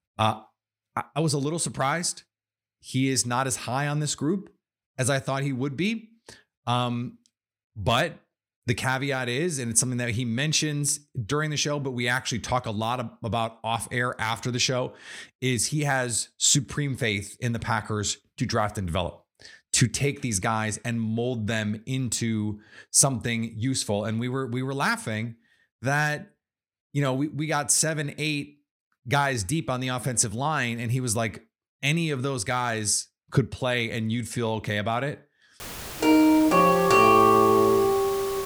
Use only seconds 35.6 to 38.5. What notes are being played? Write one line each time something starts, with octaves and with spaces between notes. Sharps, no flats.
D#4 A#4
F3 G4 C#5
A2 G4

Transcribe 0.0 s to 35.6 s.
Uh, I, I was a little surprised. He is not as high on this group as I thought he would be. Um, but the caveat is, and it's something that he mentions during the show, but we actually talk a lot about off air after the show, is he has supreme faith in the Packers to draft and develop, to take these guys and mold them into something useful. And we were we were laughing that, you know, we, we got seven, eight guys deep on the offensive line, and he was like, any of those guys could play and you'd feel okay about it.